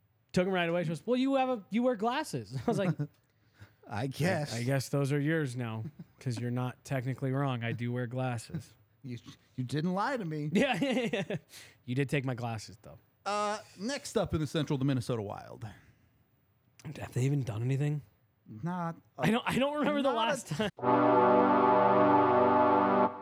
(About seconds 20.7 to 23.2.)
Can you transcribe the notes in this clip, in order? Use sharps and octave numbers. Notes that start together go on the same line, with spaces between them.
G2 B2